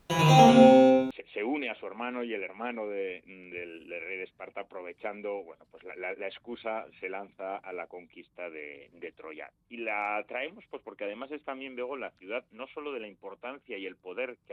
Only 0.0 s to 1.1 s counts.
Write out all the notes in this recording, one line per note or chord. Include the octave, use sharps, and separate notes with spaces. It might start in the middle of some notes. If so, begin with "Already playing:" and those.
E3
D#3
C4
A#3
C3